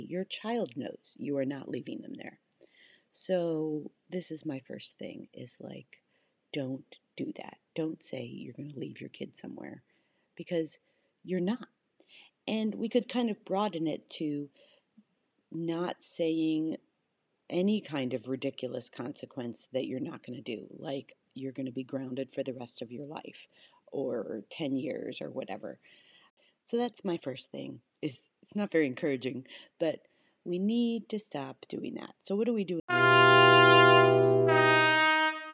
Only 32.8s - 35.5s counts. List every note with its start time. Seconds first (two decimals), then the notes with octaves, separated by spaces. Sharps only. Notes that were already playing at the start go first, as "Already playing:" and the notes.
32.91 B2 E4 F4 G4
34.49 D#4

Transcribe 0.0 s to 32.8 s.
your child knows you are not leaving them there. So, this is my first thing is like, don't do that. Don't say you're going to leave your kid somewhere because you're not. And we could kind of broaden it to not saying any kind of ridiculous consequence that you're not going to do, like you're going to be grounded for the rest of your life or 10 years or whatever. So that's my first thing. Is it's not very encouraging, but we need to stop doing that. So what do we do